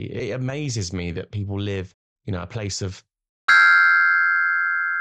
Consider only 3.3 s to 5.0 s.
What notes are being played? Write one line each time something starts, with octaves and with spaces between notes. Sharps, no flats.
E6 F6 G6 G#6 C7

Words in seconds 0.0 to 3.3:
It amazes me that people live, you know, a place of